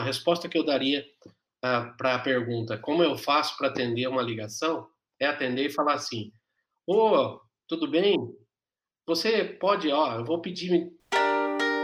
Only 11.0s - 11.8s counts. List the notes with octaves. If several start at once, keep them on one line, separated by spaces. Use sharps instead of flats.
D4 G4 A#4
A#4